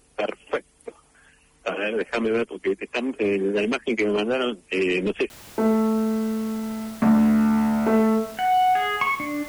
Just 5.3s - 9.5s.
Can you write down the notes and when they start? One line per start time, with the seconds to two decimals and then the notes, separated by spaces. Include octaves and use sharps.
5.58 A3
7.02 D2
7.86 A3
8.39 F#5
8.75 G#4
9.01 C#6
9.20 D4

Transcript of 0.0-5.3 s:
perfecto. A ver, déjame ver, porque están, eh, la imagen que me mandaron, eh, no sé